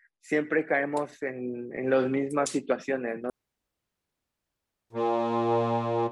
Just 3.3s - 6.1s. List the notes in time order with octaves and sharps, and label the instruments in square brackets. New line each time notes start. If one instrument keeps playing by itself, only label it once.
[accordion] A#2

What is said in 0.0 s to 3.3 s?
siempre caemos en, en las mismas situaciones, ¿no?